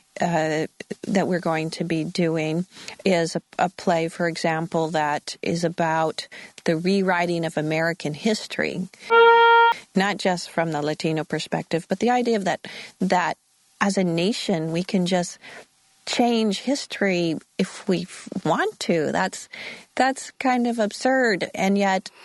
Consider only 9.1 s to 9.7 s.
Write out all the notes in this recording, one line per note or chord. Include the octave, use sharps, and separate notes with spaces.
A#4